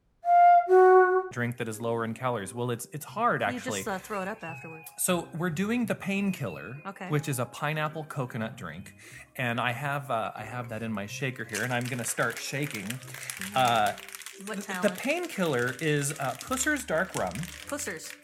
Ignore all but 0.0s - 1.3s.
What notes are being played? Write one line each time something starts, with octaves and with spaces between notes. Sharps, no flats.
F5
F#4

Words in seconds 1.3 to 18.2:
drink that is lower in calories? Well, it's it's hard actually You just uh, throw it up afterwards. so we're doing the painkiller, Okay. which is a pineapple coconut drink, and I have uh, I have that in my shaker here, and I'm gonna start shaking. Uh, What the painkiller is uh, Pusser's Dark Rum. Pussers.